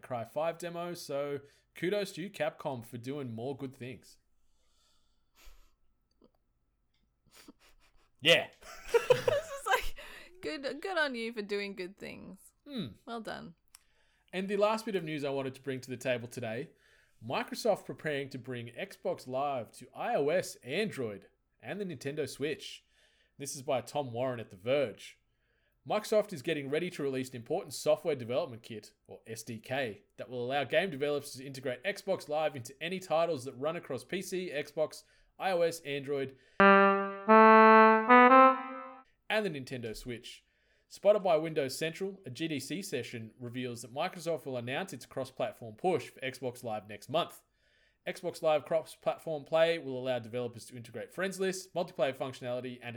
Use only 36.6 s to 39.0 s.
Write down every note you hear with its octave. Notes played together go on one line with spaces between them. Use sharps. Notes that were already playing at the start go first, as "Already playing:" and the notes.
Already playing: G3
A3
B3
C4